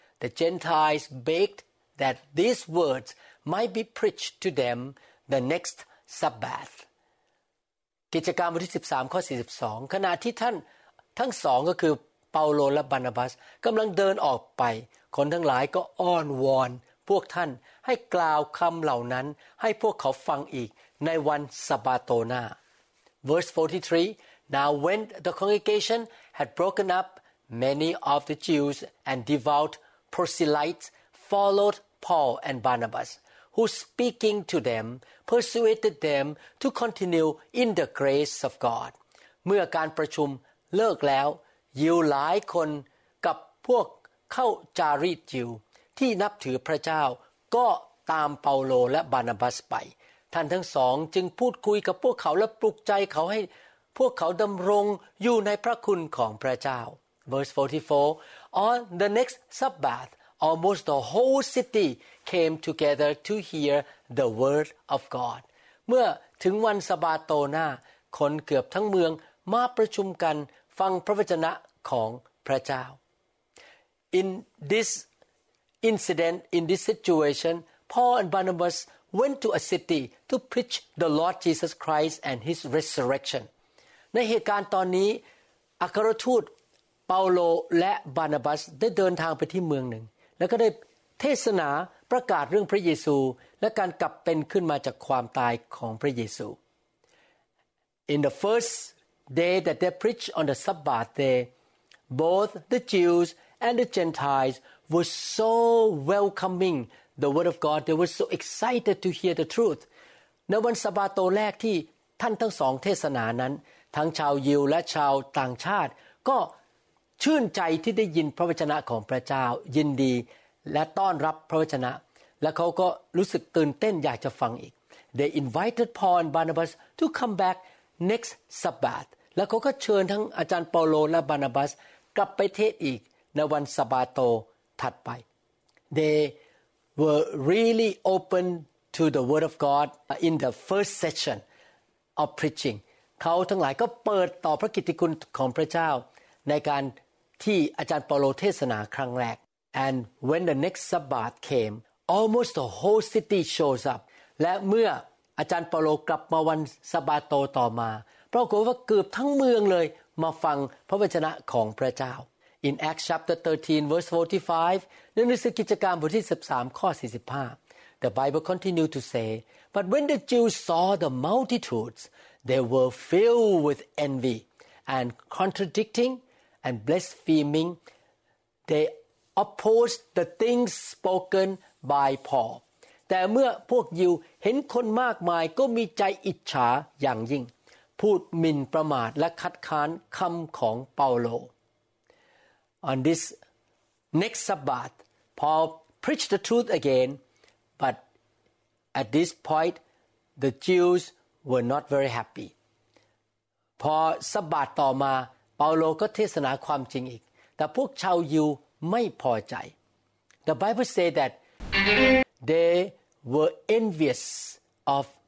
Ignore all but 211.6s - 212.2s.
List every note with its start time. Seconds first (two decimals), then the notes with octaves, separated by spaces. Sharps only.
211.74 G3
211.86 G#3
211.97 C4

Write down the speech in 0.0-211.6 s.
the Gentiles begged that these words might be preached to them the next Sabbath กิจการบทที่ 13 ข้อ 42 ขณะที่ท่าน ทั้งสองก็คือเปาโลและบานาบัสกำลังเดินออกไปคนทั้งหลายก็อ้อนวอนพวกท่านให้กล่าวคำเหล่านั้นให้พวกเขาฟังอีกในวันสบาโตนา Verse 43 Now when the congregation had broken up many of the Jews and devout proselytes followed Paul and Barnabas who speaking to them persuaded them to continue in the grace of God เมื่อการประชุมเลิกแล้วยิวหลายคนกับพวกเข้าจารีตยิวที่นับถือพระเจ้าก็ตามเปาโลและบานาบัสไปท่านทั้งสองจึงพูดคุยกับพวกเขาและปลุกใจเขาให้พวกเขาดำรงอยู่ในพระคุณของพระเจ้า verse 44 on the next Sabbath almost the whole city came together to hear the word of God เมื่อถึงวันสบาโตหน้าคนเกือบทั้งเมืองมาประชุมกันฟังพระวจนะของพระเจ้า in this incident in this situation Paul and Barnabas went to a city to preach the Lord Jesus Christ and his resurrection ในเหตุการณ์ตอนนี้อัครทูตเปาโลและบานาบัสได้เดินทางไปที่เมืองหนึ่งแล้วก็ได้เทศนาประกาศเรื่องพระเยซูและการกลับเป็นขึ้นมาจากความตายของพระเยซู In the first day that they preached on the Sabbath day both the Jews and the Gentiles were so welcoming the word of God they were so excited to hear the truth ในวันสะบาโตแรกที่ท่านทั้งสองเทศนานั้นทั้งชาวยิวและชาวต่างชาติก็ชื่นใจที่ได้ยินพระวจนะของพระเจ้ายินดีและต้อนรับพระวจนะและเขาก็รู้สึกตื่นเต้นอยากจะฟังอีก They invited Paul and Barnabas to come back next Sabbath แล้วเขาก็เชิญทั้งอาจารย์เปาโลและบานาบัส กลับไปเทศอีกในวันสะบาโตถัดไป They were really open to the word of God in the first session of preaching เขาทั้งหลายก็เปิดต่อพระกิตติคุณของพระเจ้าในการที่อาจารย์เปาโลเทศนาครั้งแรก and when the next Sabbath came almost the whole city shows up และเมื่ออาจารย์เปาโลกลับมาวันสะบาโตต่อมาปรากฏว่าเกือบทั้งเมืองเลยมาฟังพระวจนะของพระเจ้า In Acts chapter 13 verse 45ในหนังสือกิจการบทที่ 13 ข้อ 45 The Bible continued to say but when the Jews saw the multitudes they were filled with envy and contradicting and blaspheming they opposed the things spoken by Paul แต่เมื่อพวกยิวเห็นคนมากมายก็มีใจอิจฉาอย่างยิ่งพูดหมิ่นประมาทและคัดค้านคำของเปาโล On this next Sabbath Paul preached the truth again but at this point the Jews were not very happy พอสบาตต่อมาเปาโลก็เทศนาความจริงอีกแต่พวกชาวยิวไม่พอใจ The Bible say that